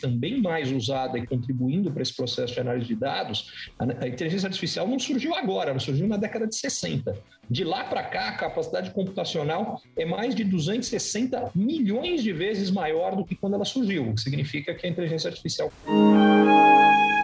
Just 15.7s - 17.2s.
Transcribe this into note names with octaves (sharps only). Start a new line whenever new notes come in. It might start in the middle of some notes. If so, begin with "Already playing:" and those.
D#3 G#3 C#4 A#5
G5
G#5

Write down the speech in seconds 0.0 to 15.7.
também mais usada e contribuindo para esse processo de análise de dados, a, a inteligência artificial não surgiu agora, ela surgiu na década de 60. De lá para cá, a capacidade computacional é mais de 260 milhões de vezes maior do que quando ela surgiu, o que significa que a inteligência artificial